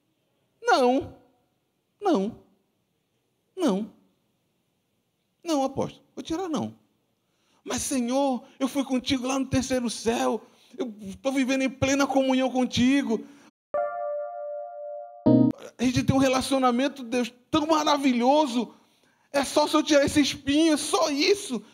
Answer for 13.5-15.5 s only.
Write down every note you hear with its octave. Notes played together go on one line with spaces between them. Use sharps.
D5 F5
B2 A#3 C4 D4 D#4